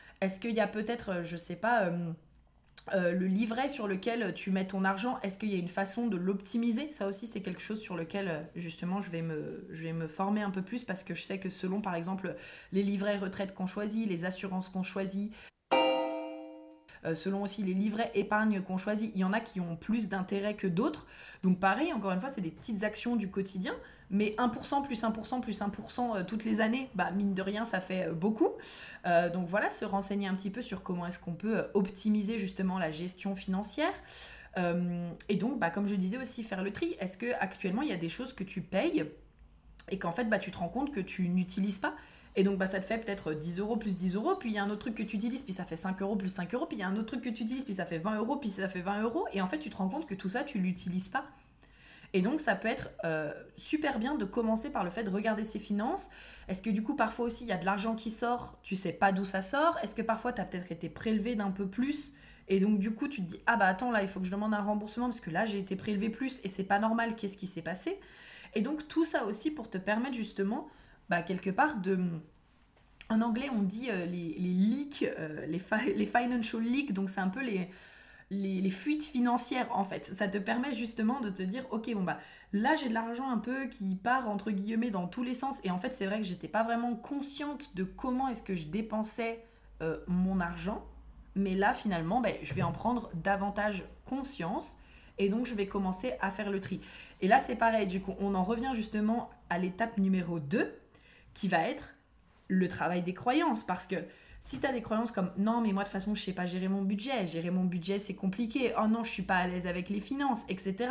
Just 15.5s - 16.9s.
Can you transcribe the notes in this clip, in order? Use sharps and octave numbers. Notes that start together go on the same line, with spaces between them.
D#4 C5 E5 G5 A#5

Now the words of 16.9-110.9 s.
euh, selon aussi les livrets épargne qu'on choisit, il y en a qui ont plus d'intérêt que d'autres. Donc, pareil, encore une fois, c'est des petites actions du quotidien, mais 1% plus 1% plus 1% toutes les années, bah, mine de rien, ça fait beaucoup. donc, voilà, se renseigner un petit peu sur comment est-ce qu'on peut optimiser justement la gestion financière. Euh, et donc, bah, comme je disais aussi, faire le tri. Est-ce que actuellement il y a des choses que tu payes et qu'en fait bah, tu te rends compte que tu n'utilises pas? Et donc, bah, ça te fait peut-être 10 euros plus 10 euros, puis il y a un autre truc que tu utilises, puis ça fait 5 euros plus 5 euros, puis il y a un autre truc que tu utilises, puis ça fait 20 euros, puis ça fait 20 euros. Et en fait, tu te rends compte que tout ça, tu l'utilises pas. Et donc, ça peut être euh, super bien de commencer par le fait de regarder ses finances. Est-ce que du coup, parfois aussi, il y a de l'argent qui sort, tu sais pas d'où ça sort? Est-ce que parfois, tu as peut-être été prélevé d'un peu plus? Et donc du coup, tu te dis ah bah attends là, il faut que je demande un remboursement parce que là j'ai été prélevé plus et c'est pas normal. Qu'est-ce qui s'est passé? Et donc tout ça aussi pour te permettre justement, bah quelque part de en anglais, on dit euh, les, leaks, euh, les, les, financial leaks, donc c'est un peu les, les, fuites financières en fait. Ça te permet justement de te dire, ok, bon bah là j'ai de l'argent un peu qui part entre guillemets dans tous les sens, et en fait c'est vrai que j'étais pas vraiment consciente de comment est-ce que je dépensais euh, mon argent. Mais là, finalement, ben, je vais en prendre davantage conscience et donc je vais commencer à faire le tri. Et là, c'est pareil, du coup, on en revient justement à l'étape numéro 2 qui va être le travail des croyances parce que si tu des croyances comme non, mais moi de toute façon, je sais pas gérer mon budget, gérer mon budget c'est compliqué, oh non, je suis pas à l'aise avec les finances, etc.